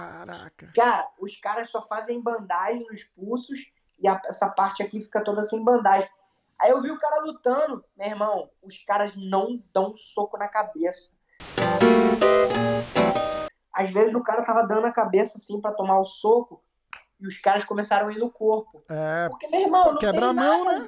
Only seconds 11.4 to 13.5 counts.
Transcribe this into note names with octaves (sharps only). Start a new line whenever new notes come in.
G2 F3
G3 A3 A#3 F4 F#4
G4 B4 C5 D#5 E5
A#2 G#4
E3 F#3 G3 A3 C4 E4
D#4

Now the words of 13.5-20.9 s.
Às vezes o cara tava dando a cabeça assim para tomar o soco e os caras começaram a ir no corpo. É, Porque, meu irmão, não quebra tem mão, nada, né?